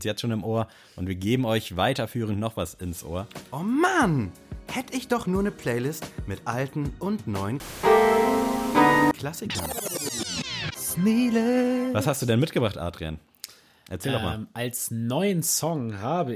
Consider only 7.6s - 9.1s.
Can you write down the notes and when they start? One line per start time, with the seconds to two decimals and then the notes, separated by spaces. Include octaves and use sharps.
7.83 G#3 A#3 G4 A4 E5
8.25 C4
8.75 D3 B3 D4 D#4 A#5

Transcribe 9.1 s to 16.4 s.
Klassikern. Was hast du denn mitgebracht, Adrian? Erzähl doch mal. Ähm, als neuen Song habe